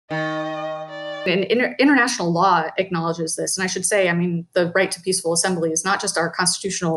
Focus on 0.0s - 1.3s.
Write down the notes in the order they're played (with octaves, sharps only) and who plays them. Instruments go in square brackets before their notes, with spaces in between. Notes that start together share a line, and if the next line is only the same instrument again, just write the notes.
[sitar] D#3 [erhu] D#5
[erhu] D5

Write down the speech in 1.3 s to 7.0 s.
inter- international law acknowledges this. And I should say, I mean, the right to peaceful assembly is not just our constitutional